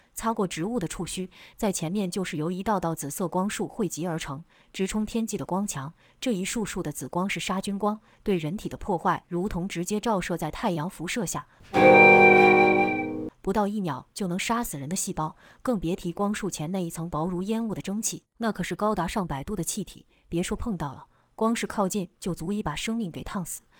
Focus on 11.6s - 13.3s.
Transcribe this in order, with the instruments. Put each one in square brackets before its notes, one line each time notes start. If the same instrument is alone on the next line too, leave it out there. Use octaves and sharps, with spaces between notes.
[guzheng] G#2 B2 D#3 [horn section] G3 F#4 [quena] G5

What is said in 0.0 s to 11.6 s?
擦过植物的触须，在前面就是由一道道紫色光束汇集而成，直冲天际的光墙。这一束束的紫光是杀菌光，对人体的破坏如同直接照射在太阳辐射下。